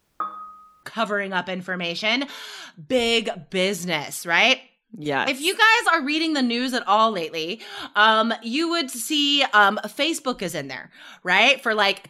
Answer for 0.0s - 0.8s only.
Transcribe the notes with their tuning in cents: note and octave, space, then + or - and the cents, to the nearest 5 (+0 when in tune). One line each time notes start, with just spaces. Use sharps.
D#6 +10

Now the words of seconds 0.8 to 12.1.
covering up information, big business, right? Yeah. If you guys are reading the news at all lately, um, you would see um, Facebook is in there, right? For like